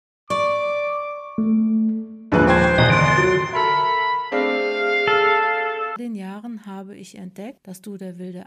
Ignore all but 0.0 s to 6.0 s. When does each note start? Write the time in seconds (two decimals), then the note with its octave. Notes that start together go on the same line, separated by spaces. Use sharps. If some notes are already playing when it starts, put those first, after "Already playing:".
0.30 D5 C#6 D6
1.38 A3
2.32 A#1 D#2 D3 G#3 B4 F#6
2.47 C5 G5 G#6
2.78 G#1 E2 B2 D#5
2.90 D3 C6
3.17 F#3
3.53 A4 A#4 E5 B5
4.32 A3 C4 D4 G#4 F5
5.08 A4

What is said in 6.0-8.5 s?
den Jahren habe ich entdeckt, dass du der wilde